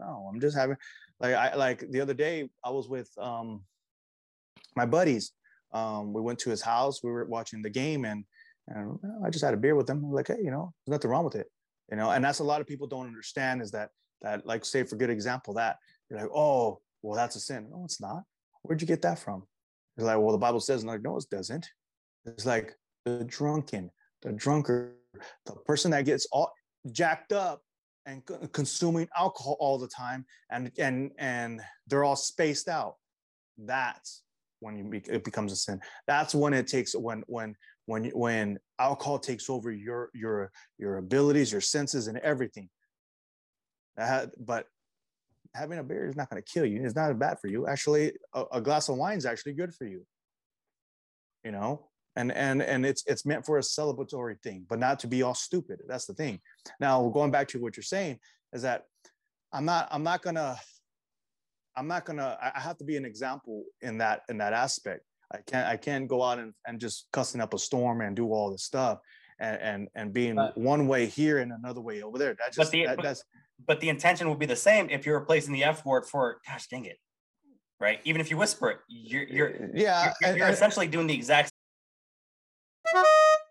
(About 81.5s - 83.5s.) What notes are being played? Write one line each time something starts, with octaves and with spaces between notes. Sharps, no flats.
E5
F#4
D#5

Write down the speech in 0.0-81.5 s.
No, I'm just having like I like the other day I was with um my buddies. Um, we went to his house. We were watching the game, and and I just had a beer with them. I'm like, hey, you know, there's nothing wrong with it. You know, and that's a lot of people don't understand is that that like say for good example that you're like, oh, well, that's a sin. No, it's not. Where'd you get that from? It's like, well, the Bible says, and like, no, it doesn't. It's like the drunken, the drunkard, the person that gets all jacked up and consuming alcohol all the time, and and and they're all spaced out. That's when you it becomes a sin. That's when it takes when when when when alcohol takes over your your your abilities, your senses, and everything. but having a beer is not going to kill you. It's not bad for you. Actually, a, a, glass of wine is actually good for you. You know, and and and it's it's meant for a celebratory thing, but not to be all stupid. That's the thing. Now, going back to what you're saying is that I'm not I'm not gonna I'm not gonna I have to be an example in that in that aspect I can't I can't go out and, and just cussing up a storm and do all this stuff and and, and being but, one way here and another way over there. That just but the, that, but, that's but the intention would be the same if you're replacing the F word for gosh dang it. Right. Even if you whisper it, you're you're yeah, you're, you're, you're essentially doing the exact